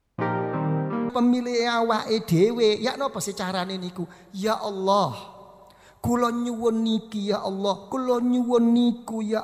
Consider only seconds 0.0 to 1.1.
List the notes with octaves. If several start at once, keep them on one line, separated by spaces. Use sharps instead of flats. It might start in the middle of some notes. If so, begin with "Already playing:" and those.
A#2 F3 D#4 G4 A#4
D#3 G3 C4
G3 A#3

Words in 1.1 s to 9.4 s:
pemilih awake dhewe. Ya napa secarane niku? Ya Allah kula nyuwun niki ya Allah. Kula nyuwun niku ya